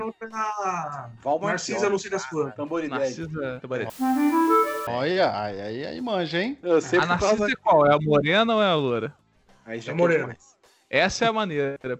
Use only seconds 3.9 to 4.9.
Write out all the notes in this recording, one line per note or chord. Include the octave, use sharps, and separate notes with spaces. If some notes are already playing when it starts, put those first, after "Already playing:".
C4
D4
E4
A4
D5